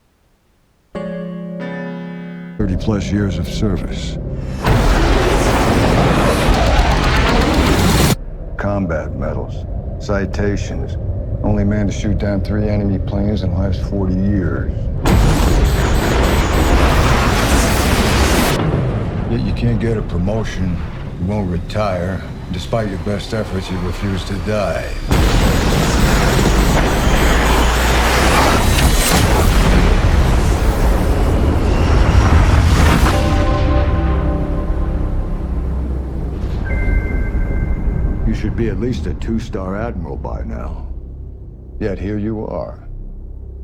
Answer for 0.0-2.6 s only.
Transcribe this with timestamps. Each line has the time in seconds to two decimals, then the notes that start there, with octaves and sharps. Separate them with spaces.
0.95 F3 G#3 C#5 D5
1.60 C#3 B3 A6